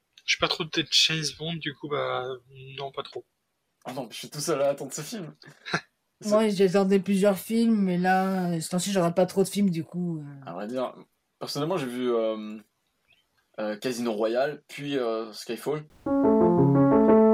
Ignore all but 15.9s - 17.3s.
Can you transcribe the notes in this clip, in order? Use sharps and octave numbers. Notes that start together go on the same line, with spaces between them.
C#4
A3
F3
C#3
C#4
A3
A3